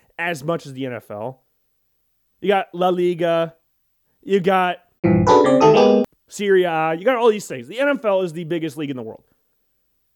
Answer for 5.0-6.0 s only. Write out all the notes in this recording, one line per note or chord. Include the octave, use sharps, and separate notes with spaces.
A#1 G2 E3 F3
C#4 D4 F#4 G#4 A4 B4
C#3 C4 D5
D#3 A3 G4 A4 D#6
G#3 A#3 B3 G4 G#4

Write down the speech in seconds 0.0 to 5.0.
as much as the NFL. You got La Liga, you got